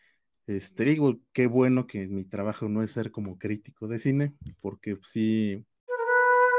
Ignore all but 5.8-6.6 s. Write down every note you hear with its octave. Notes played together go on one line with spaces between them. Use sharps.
B4
A#4
B4